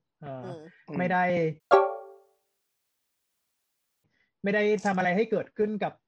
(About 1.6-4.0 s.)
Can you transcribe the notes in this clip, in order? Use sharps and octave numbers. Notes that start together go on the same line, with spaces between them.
G4 A4 C#5 D5 F5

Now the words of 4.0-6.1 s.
ไม่ได้ทำอะไรให้เกิดขึ้นกับ